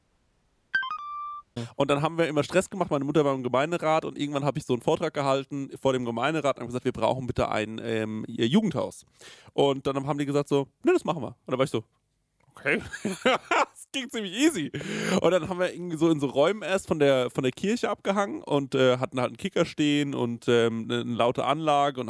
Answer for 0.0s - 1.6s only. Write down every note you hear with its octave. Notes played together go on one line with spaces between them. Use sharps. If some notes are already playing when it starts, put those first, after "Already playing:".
G6
C6
D#6
D6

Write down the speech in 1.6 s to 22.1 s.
Und dann haben wir immer Stress gemacht. Meine Mutter war im Gemeinderat und irgendwann habe ich so einen Vortrag gehalten vor dem Gemeinderat und habe gesagt, wir brauchen bitte ein ähm, Jugendhaus. Und dann haben die gesagt so, ne, das machen wir. Und dann war ich so, okay. ging ziemlich easy. Und dann haben wir irgendwie so in so Räumen erst von der, von der Kirche abgehangen und äh, hatten halt einen Kicker stehen und ähm, eine, eine laute Anlage und